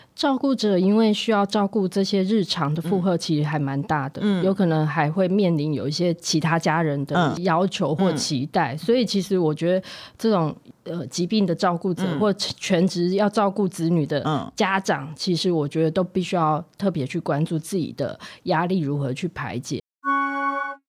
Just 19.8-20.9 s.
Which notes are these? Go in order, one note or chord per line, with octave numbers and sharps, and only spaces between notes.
C#4 C#6 F#6